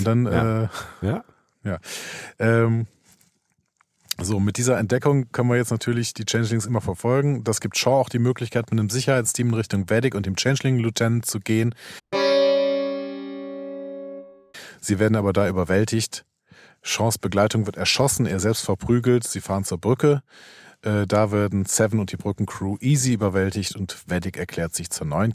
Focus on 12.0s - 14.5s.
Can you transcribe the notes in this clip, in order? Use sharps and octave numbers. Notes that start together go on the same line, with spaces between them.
G3 C#4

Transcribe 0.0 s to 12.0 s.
Und dann, ja. Äh, ja. ja. Ähm, so, mit dieser Entdeckung können wir jetzt natürlich die Changelings immer verfolgen. Das gibt Shaw auch die Möglichkeit, mit einem Sicherheitsteam in Richtung Vedic und dem Changeling Lieutenant zu gehen.